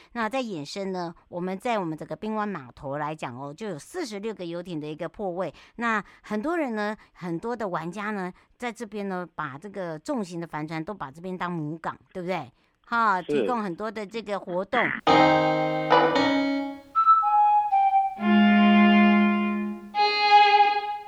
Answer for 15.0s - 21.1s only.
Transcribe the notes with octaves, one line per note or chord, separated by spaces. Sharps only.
D#3 C4 D#4 G#4
E3 B4 D5
C#4 D#4
E6
G#5
G5
G#3 F4
G#4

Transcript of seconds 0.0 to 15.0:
那在衍生呢，我们在我们这个滨湾码头来讲哦，就有四十六个游艇的一个泊位。那很多人呢，很多的玩家呢，在这边呢，把这个重型的帆船都把这边当母港，对不对？哈，提供很多的这个活动